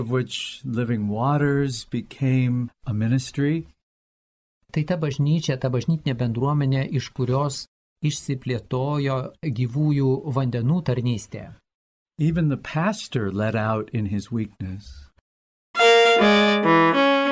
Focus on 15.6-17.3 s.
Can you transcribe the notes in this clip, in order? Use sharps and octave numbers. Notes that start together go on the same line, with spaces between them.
A#4 F5
G#3 D5
E3
C#4